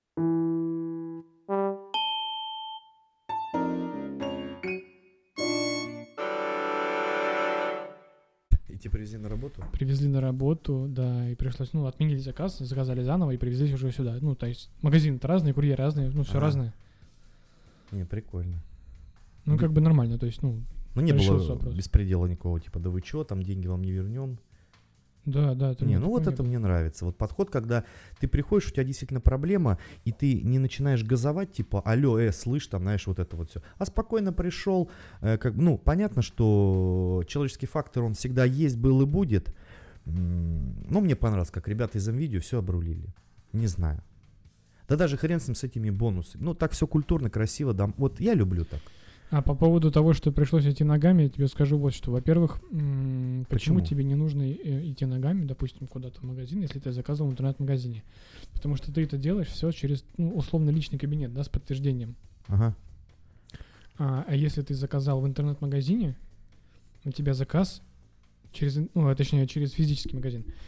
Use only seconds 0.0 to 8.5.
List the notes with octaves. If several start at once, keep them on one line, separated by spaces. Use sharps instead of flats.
E3
G3
A5 G7
A5
F2 D4 D#4 A#4
C#2
F2 C#5 F7
F#3 C#7 D#7
A#2 D4 D#4 F4 D5 C#6
D3 E3 F#3 G3 D4 A4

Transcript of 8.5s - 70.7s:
И тебе привезли на работу? Привезли на работу, да, и пришлось, ну, отменили заказ, заказали заново и привезли уже сюда. Ну, то есть магазин-то разный, курьер разный, ну, все Ага. разное. Не, прикольно. Ну, как бы нормально, то есть, ну, Ну, не было вопрос. беспредела никакого, типа, да вы чё, там деньги вам не вернем. да, да. это Не, ну, ну вот это нет. мне нравится. Вот подход, когда ты приходишь, у тебя действительно проблема, и ты не начинаешь газовать, типа, алло, э, слышь, там, знаешь, вот это вот все. А спокойно пришел, э, как, ну, понятно, что человеческий фактор, он всегда есть, был и будет. Но мне понравилось, как ребята из видео все обрулили. Не знаю. Да даже хрен с ним, с этими бонусами. Ну, так все культурно, красиво. Да. Вот я люблю так. А по поводу того, что пришлось идти ногами, я тебе скажу вот что. Во-первых, почему, Почему? тебе не нужно э, идти ногами, допустим, куда-то в магазин, если ты заказывал в интернет-магазине? Потому что ты это делаешь все через, ну, условно, личный кабинет, да, с подтверждением. Ага. А, а если ты заказал в интернет-магазине, у тебя заказ через, ну, а точнее, через физический магазин,